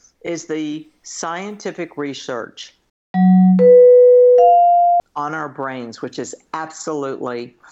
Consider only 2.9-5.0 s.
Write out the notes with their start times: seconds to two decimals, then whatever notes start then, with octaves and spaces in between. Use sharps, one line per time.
3.14 F#3
3.59 B4
4.38 F5